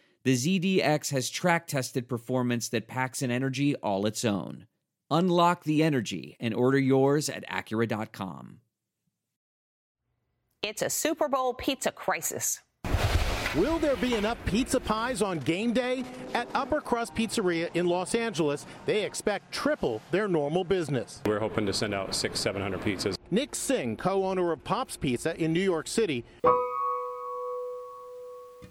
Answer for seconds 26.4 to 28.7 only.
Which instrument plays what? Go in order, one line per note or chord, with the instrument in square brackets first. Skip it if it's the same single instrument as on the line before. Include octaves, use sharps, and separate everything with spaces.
[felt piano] B4 B5 C#6 D#6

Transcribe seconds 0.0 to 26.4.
the ZDX has track tested performance that packs an energy all its own. Unlock the energy and order yours at Acura.com. It's a Super Bowl pizza crisis. Will there be enough pizza pies on game day? At Upper Crust Pizzeria in Los Angeles, they expect triple their normal business. We're hoping to send out six, seven hundred pizzas. Nick Singh, co owner of Pop's Pizza in New York City,